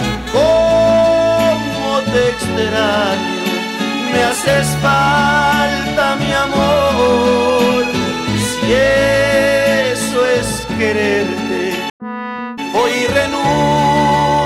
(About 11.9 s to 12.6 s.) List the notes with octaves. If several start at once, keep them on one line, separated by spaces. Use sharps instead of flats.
A3 B3
A#3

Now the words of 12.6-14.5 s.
hoy renuncio